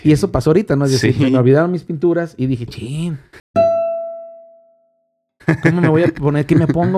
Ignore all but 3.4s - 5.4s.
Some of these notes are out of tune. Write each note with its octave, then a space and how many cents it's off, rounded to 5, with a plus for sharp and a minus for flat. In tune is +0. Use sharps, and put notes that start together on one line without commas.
E5 +20